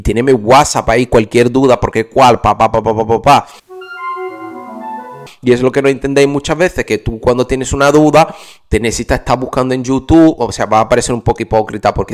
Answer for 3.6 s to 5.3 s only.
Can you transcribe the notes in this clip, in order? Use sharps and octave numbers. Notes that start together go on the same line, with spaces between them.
F#4
F6
C6
F#4
A2
B3
A3
A5
B4
C#3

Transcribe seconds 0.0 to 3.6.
tiene mi WhatsApp ahí, cualquier duda, porque cuál, pa, pa, pa, pa, pa, pa, pa.